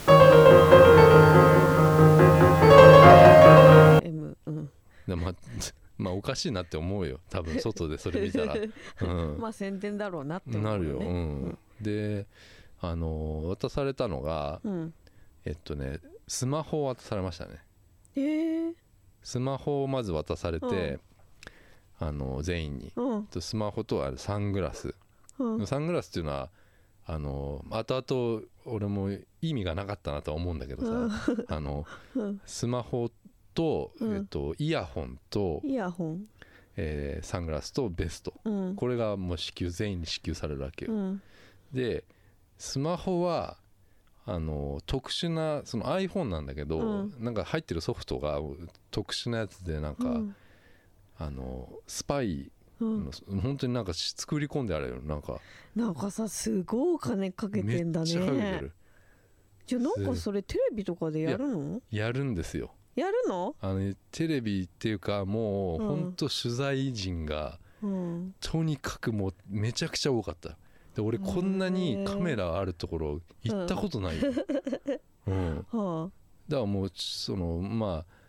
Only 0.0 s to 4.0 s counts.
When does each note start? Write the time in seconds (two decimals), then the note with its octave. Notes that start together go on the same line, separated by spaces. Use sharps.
0.08 D#3 C#5
0.20 C5
0.30 D#3 A#4
0.46 C5
0.51 F2
0.72 F2 C5
0.85 A#4
0.93 D#3 A4
1.11 D#3 A#4
1.34 F2
1.56 F2
1.77 D#3
1.99 D#3
2.19 F2
2.41 F2
2.62 D#3 A4
2.70 C#5
2.78 D#3 C5
2.93 C#5
3.03 F2 F5
3.10 D#5
3.25 F2 D#5
3.41 D#3 C#5
3.57 C5
3.67 D#3
3.72 A#4